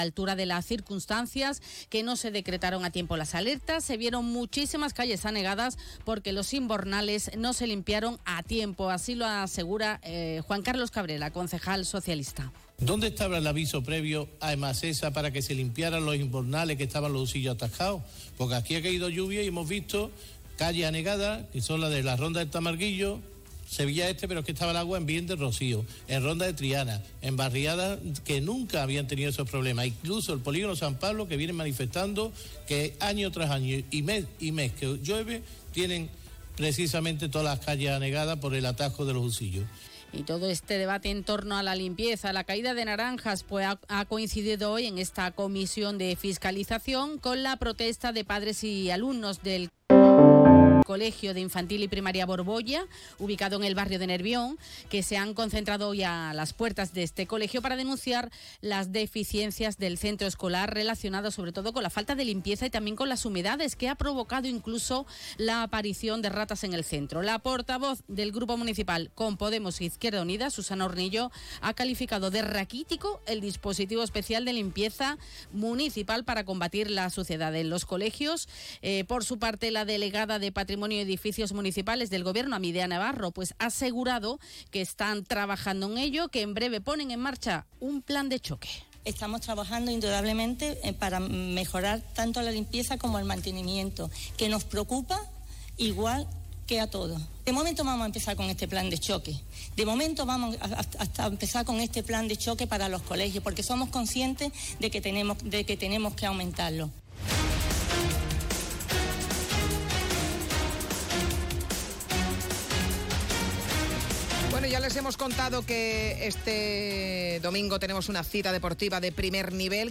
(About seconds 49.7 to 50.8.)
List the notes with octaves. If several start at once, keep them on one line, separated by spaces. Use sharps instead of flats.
G3 C4
D3
F2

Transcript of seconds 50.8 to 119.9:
Colegio de Infantil y Primaria Borbolla, ubicado en el barrio de Nervión, que se han concentrado hoy a las puertas de este colegio para denunciar las deficiencias del centro escolar relacionadas sobre todo con la falta de limpieza y también con las humedades que ha provocado incluso la aparición de ratas en el centro. La portavoz del Grupo Municipal con Podemos Izquierda Unida, Susana Ha calificado de raquítico el dispositivo especial de limpieza municipal para combatir la suciedad en los colegios. Eh, por su parte, la delegada de Patrimonio y Edificios Municipales del Gobierno, Amidea Navarro, pues ha asegurado que están trabajando en ello, que en breve ponen en marcha un plan de choque. Estamos trabajando indudablemente eh, para mejorar tanto la limpieza como el mantenimiento, que nos preocupa igual que a todos. De momento vamos a empezar con este plan de choque. De momento vamos a, empezar con este plan de choque para los colegios, porque somos conscientes de que tenemos, de que, tenemos que aumentarlo. Bueno, ya les hemos contado que este domingo tenemos una cita deportiva de primer nivel